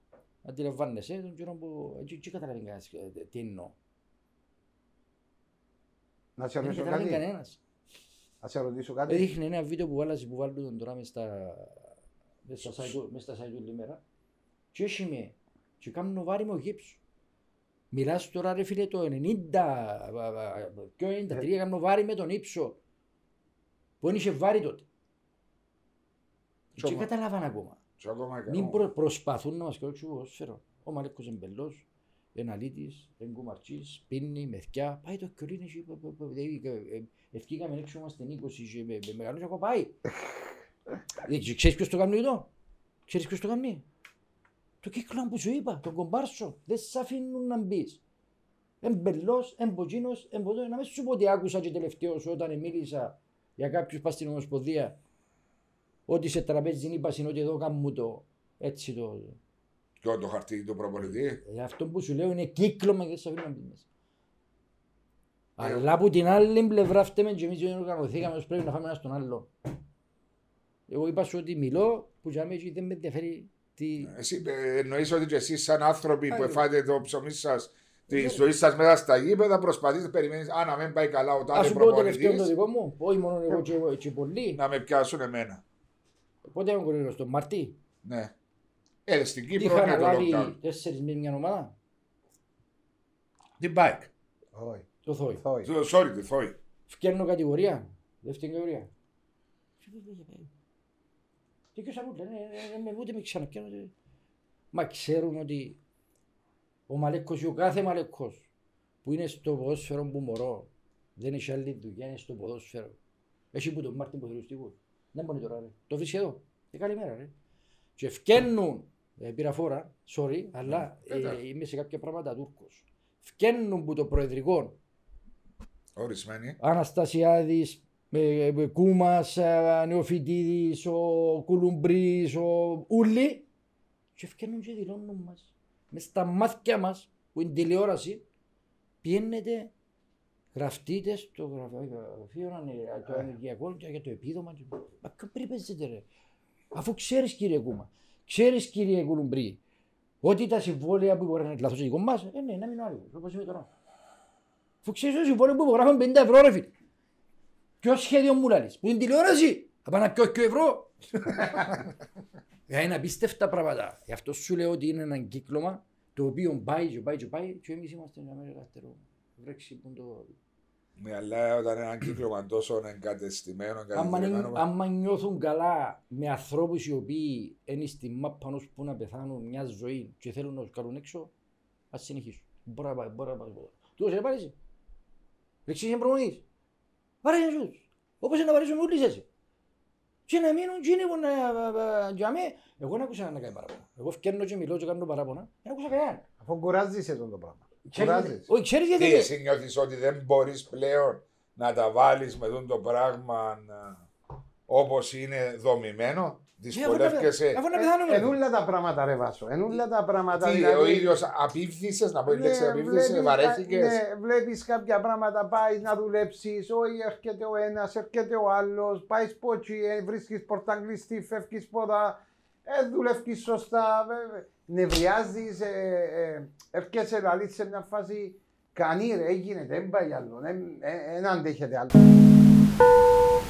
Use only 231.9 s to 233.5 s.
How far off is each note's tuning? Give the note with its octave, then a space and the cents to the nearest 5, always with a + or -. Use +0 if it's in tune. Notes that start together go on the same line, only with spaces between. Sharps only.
D#3 -45 G#3 +0 B3 +0
B4 -15 A5 +25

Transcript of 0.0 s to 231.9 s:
αντιλαμβάνεσαι τον καιρό που έτσι, έτσι καταλαβαίνει κανένας ε, τι εννοώ. Να σε Δεν ρωτήσω καταλαβαίνει κάτι. κανένας. Να σε ρωτήσω κάτι. Έδειχνε ένα βίντεο που βάλασε που βάλουν τον τώρα μες στα μες στα site του- μες στα site του λίμερα και έχει με και κάνω βάρη με ο γύψος. Μιλάς τώρα ρε φίλε το 90, α, α, α, ποιο 93 κάνω βάρη με τον ύψο που δεν είχε βάρη τότε. Και Τσόμα. καταλάβαν ακόμα. Και ακόμα και Μην εγώ. προ, προσπαθούν να μας κάνουν ποδόσφαιρο. Ο Μαλέκος Εμπελός, εναλήτης, εγκουμαρτσής, πίνει, μεθκιά, πάει το κιολίνι εκεί, π- π- π- δηλαδή, ε, ε, ευκήκαμε έξω είμαστε 20 και με, με μεγαλούς ακόμα πάει. Ε, και Ξέρεις ποιος το κάνει εδώ, ξέρεις ποιος το κάνει; Το κύκλο που σου είπα, τον κομπάρσο, δεν σε αφήνουν να μπεις. Εμπελός, εμποτσίνος, εμποτό, να μην σου πω ότι άκουσα και τελευταίως όταν μίλησα για κάποιους πας στην Ομοσπονδία ότι σε τραπέζι είπα ότι εδώ κάνουν το έτσι το. Ποιο το χαρτί του προπονητή; Ε, αυτό που σου λέω είναι κύκλωμα και δεν σε αφήνουν να μπεις μέσα. Αλλά από την άλλη πλευρά φταίμε και εμείς δεν οργανωθήκαμε όσο πρέπει να φάμε ένα στον άλλο. Εγώ είπα σου ότι μιλώ που για μένα δεν με ενδιαφέρει τι... Εσύ ε, εννοείς ότι και εσείς σαν άνθρωποι που Άλλο. εφάτε το ψωμί σας τη Ναι. ζωή σας μέσα στα γήπεδα προσπαθείτε περιμένεις αν να μην πάει καλά ο Ας τάδε σου πω το τελευταίο το προπονητής δικό μου, όχι μόνο εγώ και, εγώ και πολλοί. να με πιάσουν εμένα. Πότε είμαι κορίνος, τον Μαρτί; Ναι. Ε, στην Τι Κύπρο είχα είναι το αναλάβει lockdown. τέσσερις με μια ομάδα, Την bike. Όχι. το θόη. Θόη. Το sorry, τη θόη. Φτιάχνω κατηγορία, δεύτερη κατηγορία. Και ποιος θα μου λένε, ε, ε, με ούτε με ξαναπιάνω. Μα ξέρουν ότι ο Μαλέκος ή ο κάθε Μαλέκος που είναι στο ποδόσφαιρο που μωρώ, δεν έχει άλλη δουλειά, είναι στο ποδόσφαιρο. Έχει που τον Μάρτιν που θεωρουστικού. Δεν μπορεί τώρα ρε. Το βρίσκει εδώ. Ε, καλημέρα ρε. Και φκαίνουν, ε, πήρα φόρα, sorry, αλλά βέβαια. ε, είμαι σε κάποια πράγματα Τούρκος. Φκαίνουν που το προεδρικό Ορισμένη. Αναστασιάδης, ε, ε, Κούμας, ε, Νεοφυτίδης, ο Κουλουμπρής, ο Ούλη και ευκαιρνούν και δηλώνουν μας. Μες στα μάτια μας που είναι τηλεόραση πιένετε γραφτείτε στο γραφείο ανε- το ενεργειακό και για το επίδομα. και- Μα ποιον περιπέζετε ρε. Αφού ξέρεις κύριε Κούμα, ξέρεις κύριε Κουλουμπρή, ότι τα συμβόλαια που μπορεί να είναι λάθος δικό μας, ε, ναι, να μην είναι άλλο, όπως είμαι τώρα. Αφού ξέρεις το συμβόλαιο που υπογράφουν 50 ευρώ ρε φίλε. Ποιο σχέδιο μου λαλείς, που είναι τηλεόραση, θα πάνε να πιω και ευρώ. Ε, Είναι απίστευτα πράγματα. Γι' αυτό σου λέω ότι είναι ένα κύκλωμα το οποίο πάει και πάει και πάει και εμείς είμαστε ένα μέρος δεύτερο. Βρέξει που είναι το... Ναι, αλλά όταν είναι ένα κύκλωμα τόσο εγκατεστημένο, Άμα, εγκατεστημένο. είναι- άμα νιώθουν καλά με ανθρώπους οι οποίοι είναι στη μάπα ως που να πεθάνουν μια ζωή και θέλουν να τους κάνουν έξω, ας συνεχίσουν. Μπορεί να πάει, μπορεί να πάει. Του σε πάρεις; Δεξής είναι προμονής. Πάρε να τους. Όπως είναι να πάρεις όλοι εσύ. Και να μείνουν εκείνοι που να... Για μέ, εγώ δεν άκουσα να κάνει παράπονα. Εγώ φτιάχνω και μιλώ και κάνω παράπονα. Δεν άκουσα κανέναν. Αφού κουράζεσαι τον το πράγμα. Ξέρεις- Κουράζεσαι. Όχι, ξέρεις γιατί... Τι δεν- εσύ νιώθεις ότι δεν μπορείς πλέον να τα βάλεις με τον το πράγμα να- όπως είναι δομημένο. Ε, αφού να- Δυσκολεύκεσαι. Αφού να πεθάνουμε. Ενούλα τα πράγματα ρε Βάσο. Ενούλα τα πράγματα. Τι, δηλαδή- ο ίδιος απίφθησες, να πω η λέξη Ναι, απίφθησες, βλέπεις- βαρέθηκες; Ναι, βλέπεις κάποια πράγματα, πάεις να δουλέψεις, όχι έρχεται ο ένας, έρχεται ο άλλος, πάεις σπότσι, ε, βρίσκεις πόρτα κλειστή, φεύγεις πόδα, ε, δουλεύεις σωστά, βέβαια. Νευριάζεις, ε, ε, έρχεσαι δηλαδή σε μια φάση, κανεί ρε, έγινε, δεν πάει άλλο, δεν ε, δεν αντέχεται άλλο.